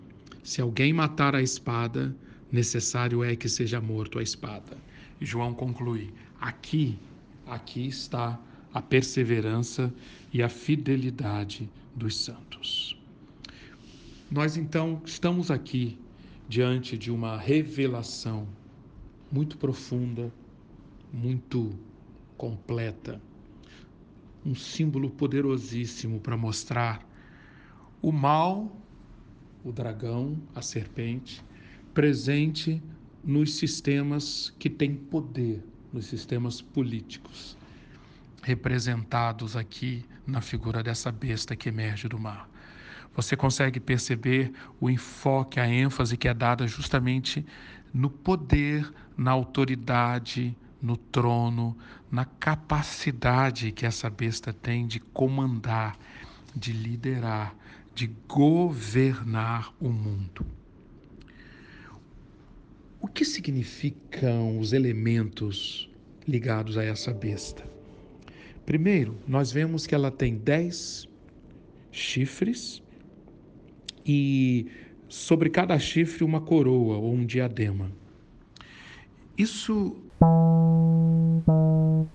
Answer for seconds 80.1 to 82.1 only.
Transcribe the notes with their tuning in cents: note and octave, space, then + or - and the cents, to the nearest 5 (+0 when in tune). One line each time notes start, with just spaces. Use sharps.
E3 -10
D#3 +35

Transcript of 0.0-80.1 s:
Se alguém matar a espada, necessário é que seja morto a espada. E João conclui: aqui, aqui está a perseverança e a fidelidade dos santos. Nós então estamos aqui diante de uma revelação muito profunda, muito completa, um símbolo poderosíssimo para mostrar o mal, o dragão, a serpente, presente nos sistemas que têm poder, nos sistemas políticos, representados aqui na figura dessa besta que emerge do mar. Você consegue perceber o enfoque, a ênfase que é dada justamente no poder, na autoridade, no trono, na capacidade que essa besta tem de comandar, de liderar, de governar o mundo. O que significam os elementos ligados a essa besta? Primeiro, nós vemos que ela tem dez chifres e sobre cada chifre uma coroa ou um diadema. Isso